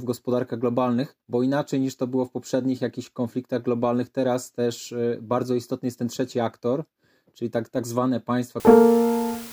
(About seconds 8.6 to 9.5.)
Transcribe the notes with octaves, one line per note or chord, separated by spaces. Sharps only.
A#3 A4